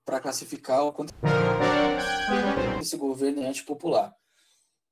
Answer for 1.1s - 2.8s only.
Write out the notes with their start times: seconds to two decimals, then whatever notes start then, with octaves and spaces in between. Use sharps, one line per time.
1.22 A#2 D3 D#3 F3 A#4
1.60 F#3 C4 D4 A#4 D5 F#5
1.97 G5 F#6 G#6
2.27 G#3 B3 G4
2.42 G3 C#4
2.55 B1 A#2 C4